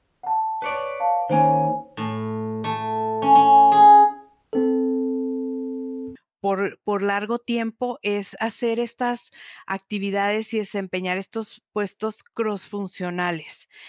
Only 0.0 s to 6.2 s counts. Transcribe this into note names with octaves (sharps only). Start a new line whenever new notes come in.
F#5 A5
B4 C#5 D5
F5 A5
D#3 A#3 C#4 C5 G#5
A2
A3
C#4
C#4
G#4
C4 A4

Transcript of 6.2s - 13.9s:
por, largo tiempo es hacer estas actividades y desempeñar estos puestos crossfuncionales